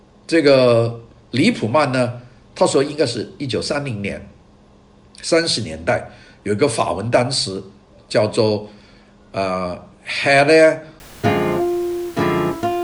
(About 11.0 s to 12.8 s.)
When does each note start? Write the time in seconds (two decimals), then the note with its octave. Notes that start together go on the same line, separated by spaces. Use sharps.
11.24 F#2 D3 F3 G#3 C4 F4
12.16 F#2 D3 F3 G#3 C4 E4
12.63 F4